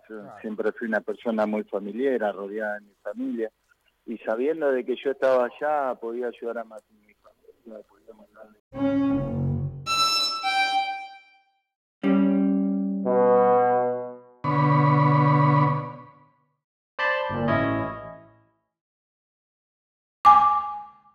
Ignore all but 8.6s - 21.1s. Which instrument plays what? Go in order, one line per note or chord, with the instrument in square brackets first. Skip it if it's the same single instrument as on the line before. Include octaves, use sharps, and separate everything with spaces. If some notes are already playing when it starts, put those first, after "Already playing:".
[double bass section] C#4
F#1
[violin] E6
G5
[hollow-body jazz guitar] G3 C#4
[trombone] B2
[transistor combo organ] B2 D3 C#5 B5
[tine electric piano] C5 D5 A5 B5 C6
G1 A#2
A1 C#4 E4 C#5 D#5
[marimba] G#5 D6